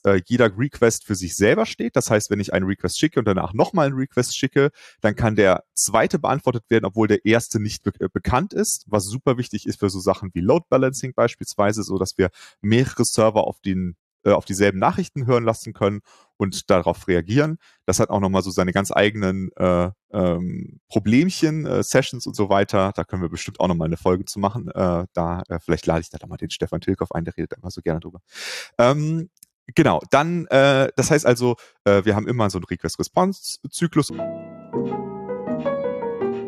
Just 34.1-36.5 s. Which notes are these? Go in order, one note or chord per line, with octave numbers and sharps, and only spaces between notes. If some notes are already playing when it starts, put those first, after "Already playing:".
Already playing: G2 E3 A#3
E5
E2 C#3 G3 A#3 A#4
G#4
B4
E2 D#3 A#3 D#5
C#5
B4
A#4
A#2 A#3 G4